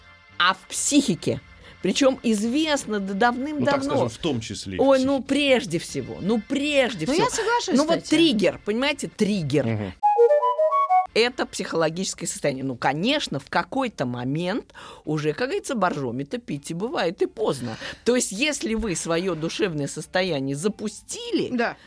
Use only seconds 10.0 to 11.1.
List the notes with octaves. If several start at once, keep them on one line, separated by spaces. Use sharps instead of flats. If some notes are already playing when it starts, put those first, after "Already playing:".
G#5
A#4
D5
B5
D#5
C#6
F#5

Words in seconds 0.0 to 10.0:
а в психике. Причем известно да Ну, так давным-давно. скажем, в том числе. Ой, ну прежде всего, ну прежде Ну, всего. я соглашусь, Ну вот триггер, понимаете, триггер. Мгм.